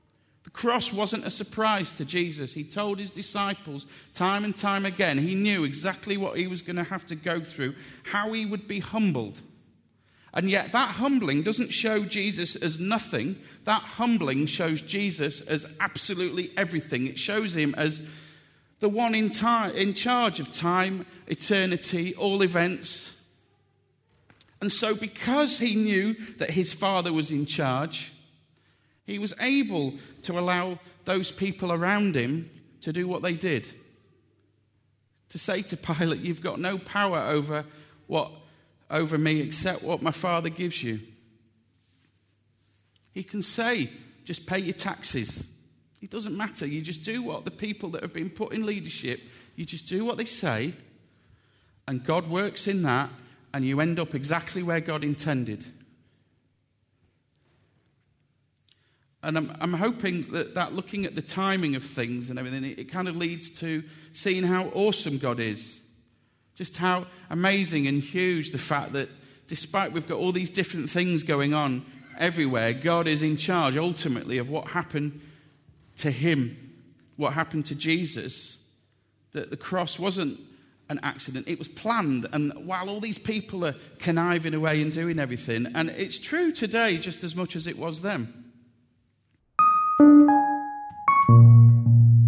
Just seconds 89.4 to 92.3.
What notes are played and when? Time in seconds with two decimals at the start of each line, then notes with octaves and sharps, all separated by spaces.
89.59 D#6
90.00 D4
90.28 G#5
91.08 C#6
91.29 A#2
91.87 A#2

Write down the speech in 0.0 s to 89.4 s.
The cross wasn't a surprise to Jesus. He told his disciples time and time again, he knew exactly what he was going to have to go through, how he would be humbled. And yet, that humbling doesn't show Jesus as nothing. That humbling shows Jesus as absolutely everything. It shows him as the one in, time, in charge of time, eternity, all events. And so, because he knew that his Father was in charge, he was able to allow those people around him to do what they did. To say to Pilate, You've got no power over what over me except what my father gives you. He can say, just pay your taxes. It doesn't matter. You just do what the people that have been put in leadership, you just do what they say, and God works in that, and you end up exactly where God intended. And I'm, I'm hoping that, that looking at the timing of things and everything, it, it kind of leads to seeing how awesome God is. Just how amazing and huge the fact that despite we've got all these different things going on everywhere, God is in charge ultimately of what happened to him, what happened to Jesus. That the cross wasn't an accident, it was planned. And while all these people are conniving away and doing everything, and it's true today just as much as it was then.